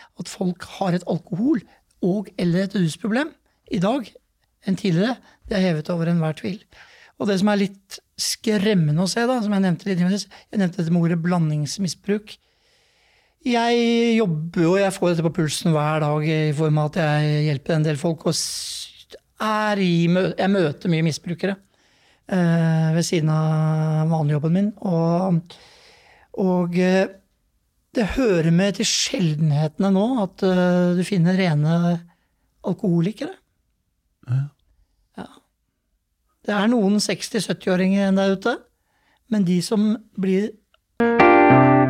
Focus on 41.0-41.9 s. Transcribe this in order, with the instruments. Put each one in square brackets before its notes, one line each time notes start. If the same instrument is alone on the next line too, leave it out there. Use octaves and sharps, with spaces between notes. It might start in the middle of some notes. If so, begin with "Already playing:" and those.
Already playing: [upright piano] A#3
[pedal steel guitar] D4 G4 [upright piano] F4
[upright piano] C3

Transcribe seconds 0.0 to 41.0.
at folk har et alkohol og eller et rusproblem i dag enn tidligere, det er hevet over enhver tvil. Og det som er litt skremmende å se, da, som jeg nevnte litt jeg nevnte dette med ordet blandingsmisbruk. Jeg jobber jo, jeg får dette på pulsen hver dag i form av at jeg hjelper en del folk. Og i, jeg møter mye misbrukere uh, ved siden av vanligjobben min. Og, og eh, det hører med til sjeldenhetene nå at eh, du finner rene alkoholikere. Ja. Det er noen 60-70-åringer igjen der ute, men de som blir